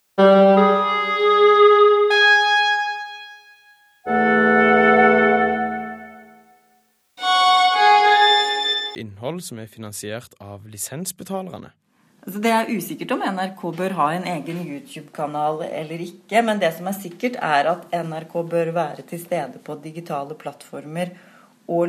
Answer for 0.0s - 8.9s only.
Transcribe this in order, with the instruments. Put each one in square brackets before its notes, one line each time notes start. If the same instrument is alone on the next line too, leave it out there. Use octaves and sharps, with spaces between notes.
[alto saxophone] G3
G#4
G#5
[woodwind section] E2 A3 A4 F#5
[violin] F#5 C#6
G#4
A6